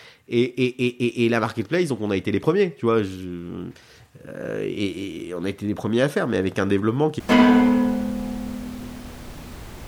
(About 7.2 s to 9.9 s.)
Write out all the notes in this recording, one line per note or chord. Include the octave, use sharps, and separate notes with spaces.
G#3 B3 A4 C5 A5 B5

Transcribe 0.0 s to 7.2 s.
Et, et, et, et, la marketplace, donc on a été les premiers, tu vois, je- euh, et, et on a été les premiers à faire, mais avec un développement qui